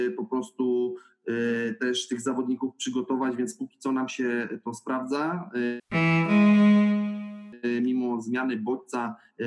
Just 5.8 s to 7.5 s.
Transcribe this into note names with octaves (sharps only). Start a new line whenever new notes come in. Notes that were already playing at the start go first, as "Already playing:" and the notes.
E3
G#3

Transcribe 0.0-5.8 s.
po prostu też tych zawodników przygotować, więc póki co nam się to sprawdza.